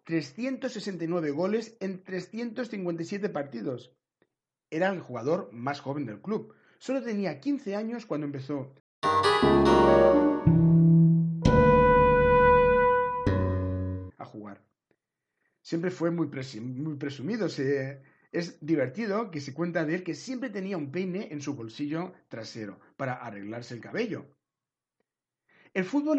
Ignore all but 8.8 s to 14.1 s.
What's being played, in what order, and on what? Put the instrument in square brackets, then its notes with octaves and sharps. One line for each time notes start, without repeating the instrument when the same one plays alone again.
[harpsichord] G2 D#3
[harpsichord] D4 G4 G#4 [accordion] G#5 B5
[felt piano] C#2 [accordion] A3
[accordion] D#3 G3 [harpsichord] F#3 A#3
[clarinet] C#5
D4
[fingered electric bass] E3
[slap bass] D#1 D2 [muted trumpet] B4
[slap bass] F#2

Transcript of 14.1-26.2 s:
a jugar. Siempre fue muy, presumido. Es divertido que se cuenta de él que siempre tenía un peine en su bolsillo trasero para arreglarse el cabello. El fútbol